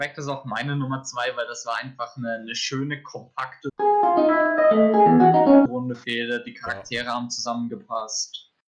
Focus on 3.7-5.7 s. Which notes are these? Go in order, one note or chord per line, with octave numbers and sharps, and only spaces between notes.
G#4
F4
D#4
E4
D#5
A3
G#4
E2
F#4
D#4
C#4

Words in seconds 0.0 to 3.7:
weg, das ist auch meine Nummer zwei, weil das war einfach eine, eine schöne, kompakte